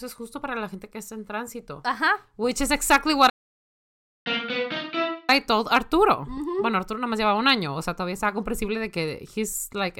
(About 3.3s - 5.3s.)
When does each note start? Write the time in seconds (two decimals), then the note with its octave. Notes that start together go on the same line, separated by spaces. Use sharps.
4.27 A#3
4.50 B3
4.72 D#4
4.94 E4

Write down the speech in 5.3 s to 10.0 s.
I told Arturo. Bueno, Arturo nada más llevaba un año. O sea, todavía estaba comprensible de que he's like